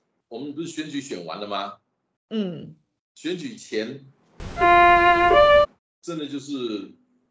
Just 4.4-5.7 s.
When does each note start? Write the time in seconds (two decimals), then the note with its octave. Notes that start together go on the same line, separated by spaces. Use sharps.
4.59 F4
5.33 D5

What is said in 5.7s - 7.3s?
真的就是。